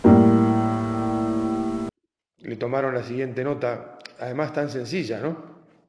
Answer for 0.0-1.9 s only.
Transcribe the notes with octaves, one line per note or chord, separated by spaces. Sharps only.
A2 G3 A#3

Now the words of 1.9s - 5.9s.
le tomaron la siguiente nota, además tan sencilla, ¿no?